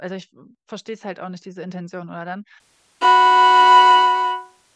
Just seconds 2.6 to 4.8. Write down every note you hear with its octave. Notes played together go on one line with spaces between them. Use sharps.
F#4 B5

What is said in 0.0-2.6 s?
Also ich verstehe es halt auch nicht, diese Intention. Oder dann,